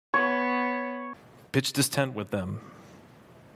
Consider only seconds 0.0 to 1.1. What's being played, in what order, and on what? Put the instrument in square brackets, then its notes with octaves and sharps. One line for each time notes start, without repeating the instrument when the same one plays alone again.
[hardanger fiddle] B3 [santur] C#5